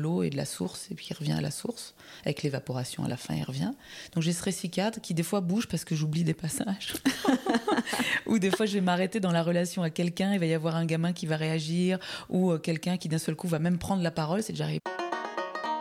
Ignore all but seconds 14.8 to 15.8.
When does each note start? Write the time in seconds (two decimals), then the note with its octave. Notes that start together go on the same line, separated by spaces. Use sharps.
14.86 F#3 F#4
14.99 F4
15.12 A#3 D#4 F#4
15.25 G#4
15.37 F#3 D#5
15.55 D#5
15.64 A#3 D#4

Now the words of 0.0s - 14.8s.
l'eau et de la source, et puis il revient à la source, avec l'évaporation à la fin, il revient. Donc j'ai ce récit qui des fois bouge parce que j'oublie des passages. ou des fois je vais m'arrêter dans la relation à quelqu'un, il va y avoir un gamin qui va réagir, ou euh, quelqu'un qui d'un seul coup va même prendre la parole, c'est déjà arrivé